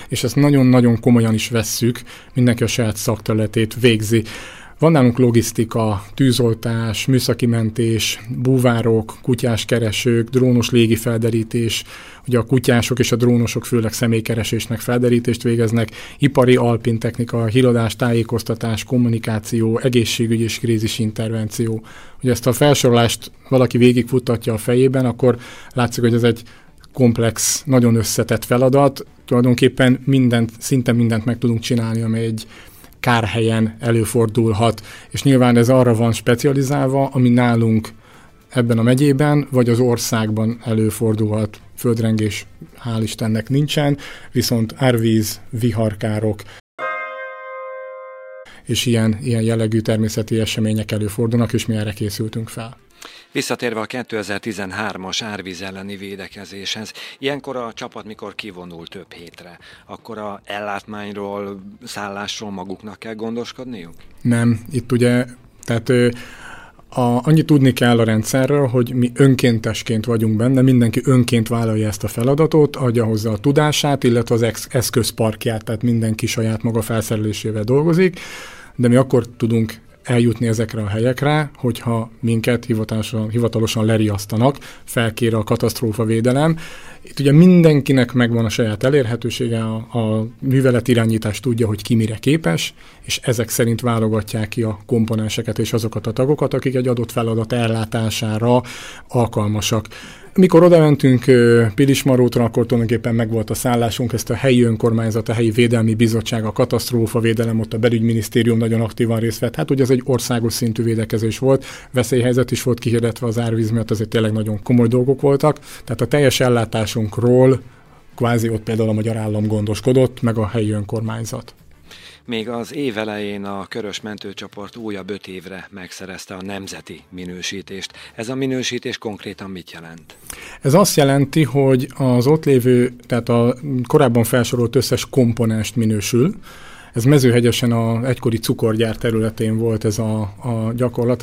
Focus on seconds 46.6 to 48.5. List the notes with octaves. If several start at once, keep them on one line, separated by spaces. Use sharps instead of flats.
C5 D#5 F5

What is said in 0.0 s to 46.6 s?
és ezt nagyon-nagyon komolyan is vesszük, mindenki a saját szakterületét végzi. Van nálunk logisztika, tűzoltás, műszaki mentés, búvárok, kutyáskeresők, drónos légifelderítés, ugye a kutyások és a drónosok főleg személykeresésnek felderítést végeznek, ipari alpin technika, híradás, tájékoztatás, kommunikáció, egészségügy és krízis intervenció. Ugye ezt a felsorolást valaki végigfuttatja a fejében, akkor látszik, hogy ez egy komplex, nagyon összetett feladat, tulajdonképpen mindent, szinte mindent meg tudunk csinálni, ami egy kárhelyen előfordulhat, és nyilván ez arra van specializálva, ami nálunk ebben a megyében, vagy az országban előfordulhat. Földrengés hál' Istennek nincsen, viszont árvíz, viharkárok